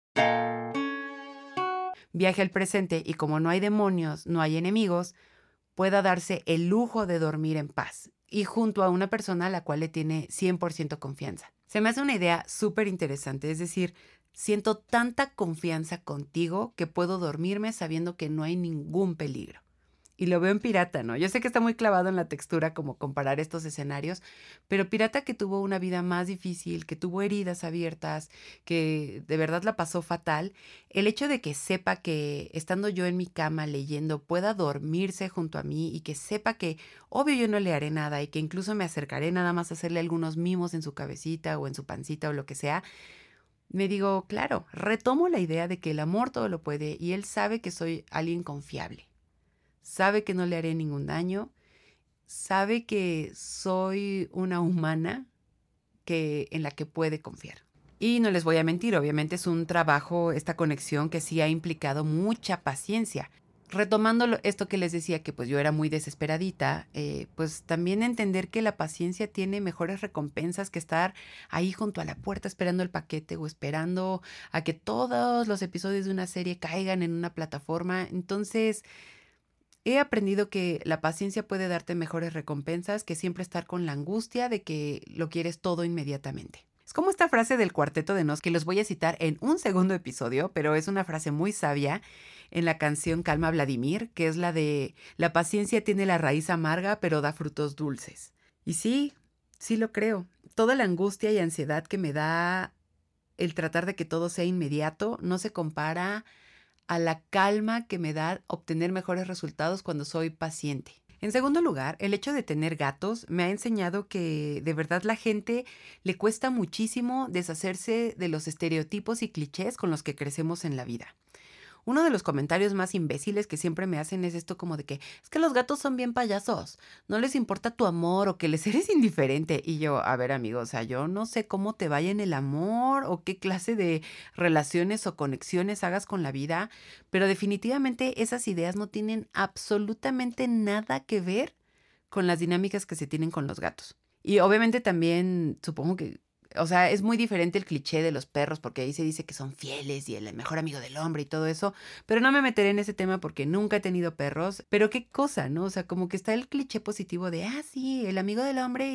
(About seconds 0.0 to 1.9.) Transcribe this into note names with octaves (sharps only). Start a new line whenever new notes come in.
A#2 A4 D#5 F5 G5
C#4
F#4